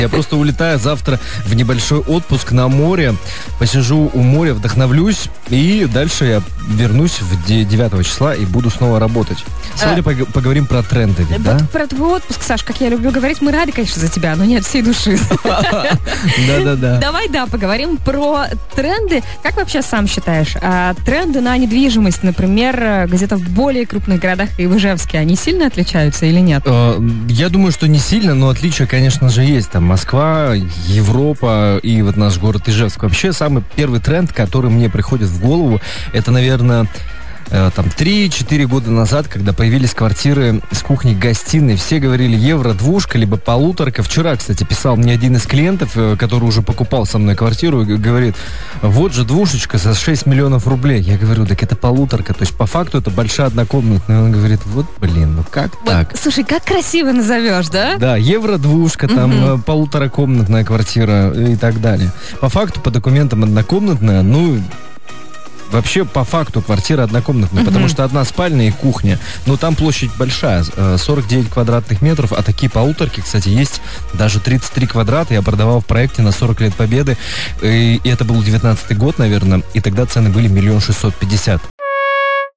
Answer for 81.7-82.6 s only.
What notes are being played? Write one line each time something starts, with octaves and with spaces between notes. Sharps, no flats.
C#5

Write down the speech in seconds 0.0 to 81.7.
Я просто улетаю завтра в небольшой отпуск на море. Посижу у моря, вдохновлюсь. И дальше я вернусь в 9 числа и буду снова работать. Сегодня а, поговорим про тренды, ведь, да? Про твой отпуск, Саш, как я люблю говорить, мы рады, конечно, за тебя, но нет всей души. Да-да-да. Давай, да, поговорим про тренды. Как вообще сам считаешь, тренды на недвижимость, например, где-то в более крупных городах и в Ижевске, они сильно отличаются или нет? Э, я думаю, что не сильно, но отличия, конечно же, есть. Там Москва, Европа и вот наш город Ижевск. Вообще, самый первый тренд, который мне приходит в голову, это, наверное, Э, там 3-4 года назад, когда появились квартиры с кухней-гостиной, все говорили евро, двушка, либо полуторка. Вчера, кстати, писал мне один из клиентов, э, который уже покупал со мной квартиру, говорит, вот же двушечка за 6 миллионов рублей. Я говорю, так это полуторка. То есть, по факту, это большая однокомнатная. Он говорит, вот, блин, ну как вот, так? Слушай, как красиво назовешь, да? Да, евро, двушка, там, угу. полуторакомнатная квартира и так далее. По факту, по документам однокомнатная, ну, Вообще, по факту, квартира однокомнатная, угу. потому что одна спальня и кухня. Но там площадь большая, 49 э, квадратных метров, а такие полуторки, кстати, есть даже 33 квадрата. Я продавал в проекте на 40 лет победы, и это был 19 год, наверное, и тогда цены были миллион шестьсот пятьдесят.